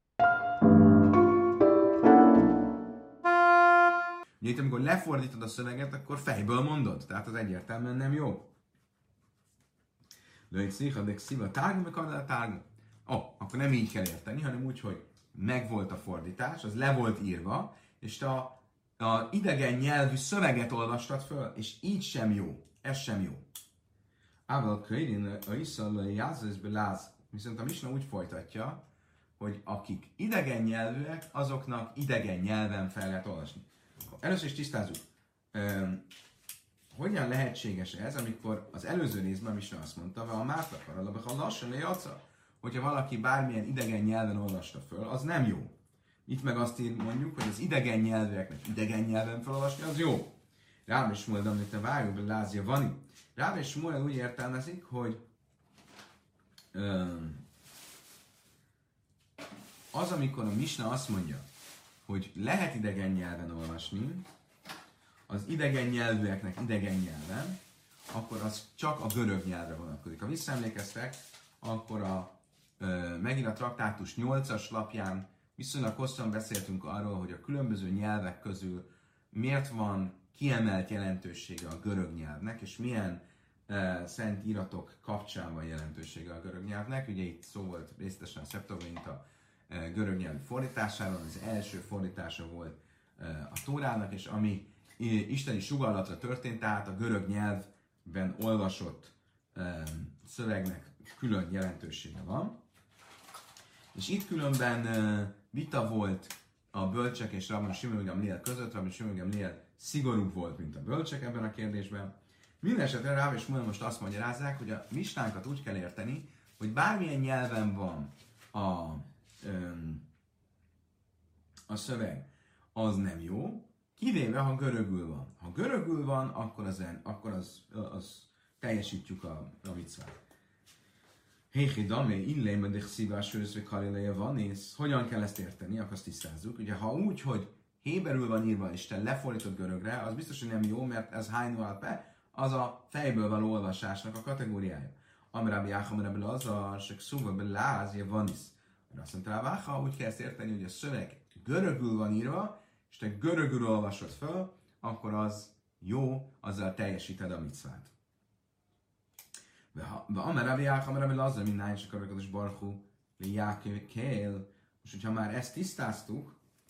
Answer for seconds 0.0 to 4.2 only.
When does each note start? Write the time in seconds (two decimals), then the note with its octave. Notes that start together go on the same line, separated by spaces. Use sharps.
0.19 F5 F6
0.61 A1 G2
1.13 F4 C#6
1.60 E4 G4 D5
2.03 A#3 C#4 D4 E4 A4 F#5
2.36 B1
3.25 F4